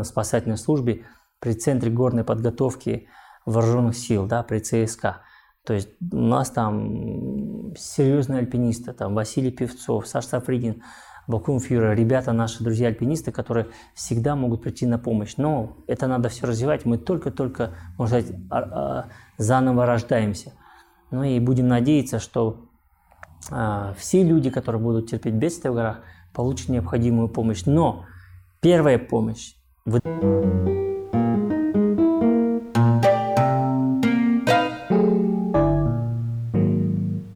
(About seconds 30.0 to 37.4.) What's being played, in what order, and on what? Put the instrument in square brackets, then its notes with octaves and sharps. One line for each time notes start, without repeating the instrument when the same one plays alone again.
[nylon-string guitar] E3
G2
F#2
G4
A#2
G#3
D#4
G#3
E4
A#3
[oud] A#2
G4 D5
C3
A#3
D#4 B4 F5
[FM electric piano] F#3 A3 G4 G#4
G1 D3 E4 D5 G#5
A#2
G#2 D#3 F#3 G#3 A#3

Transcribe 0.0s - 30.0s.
спасательной службы при Центре горной подготовки вооруженных сил, да, при ЦСК. То есть у нас там серьезные альпинисты, там Василий Певцов, Саша Сафридин, Бакум Фьюра, ребята наши друзья-альпинисты, которые всегда могут прийти на помощь. Но это надо все развивать. Мы только-только, можно сказать, а, а, заново рождаемся. Ну и будем надеяться, что все люди, которые будут терпеть бедствия в горах, получат необходимую помощь. Но первая помощь, вы